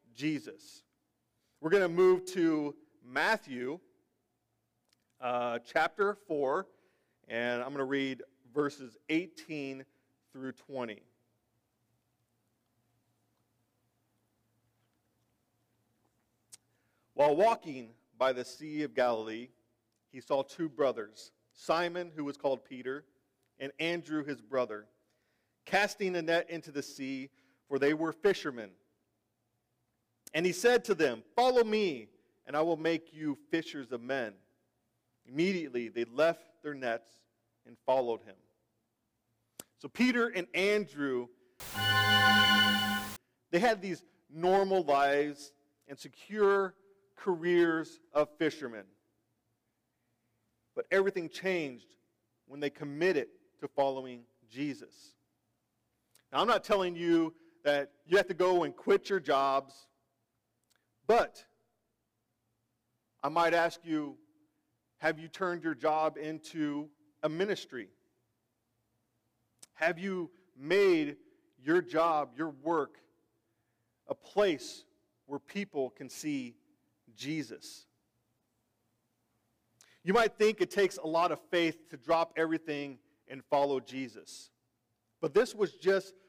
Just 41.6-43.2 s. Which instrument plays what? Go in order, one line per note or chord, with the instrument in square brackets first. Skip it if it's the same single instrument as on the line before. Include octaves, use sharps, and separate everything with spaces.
[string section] G#2 G5 C6 F#6 A6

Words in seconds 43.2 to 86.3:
they had these normal lives and secure careers of fishermen. But everything changed when they committed to following Jesus. Now, I'm not telling you that you have to go and quit your jobs, but I might ask you have you turned your job into a ministry? Have you made your job, your work, a place where people can see Jesus. You might think it takes a lot of faith to drop everything and follow Jesus. But this was just